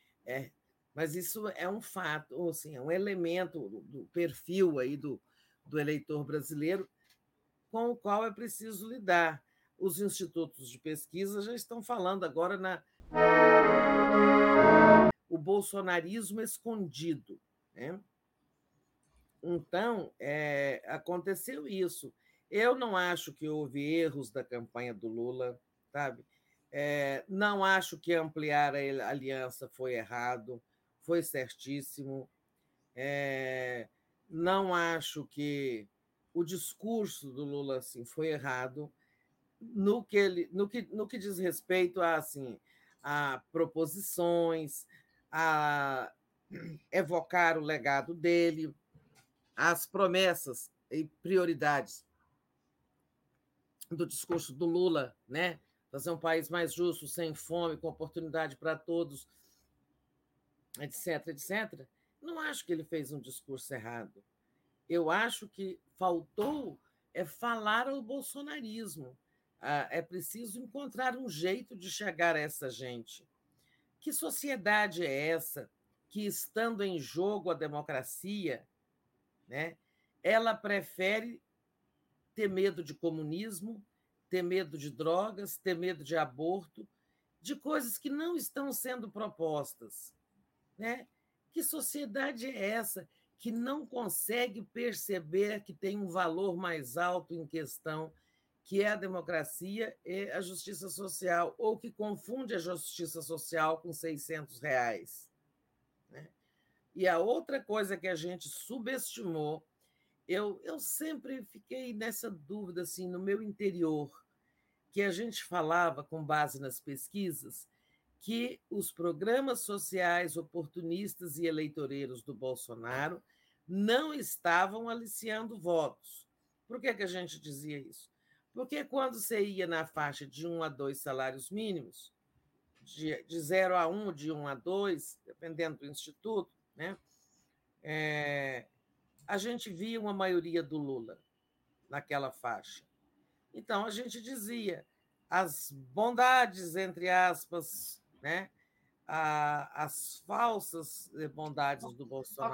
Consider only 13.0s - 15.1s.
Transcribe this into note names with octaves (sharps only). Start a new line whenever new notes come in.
E3 B3 D#4 A4 D#5
G#3 C#4 G#4
G#3 C#4 G#4
E2 B2 A3 D#4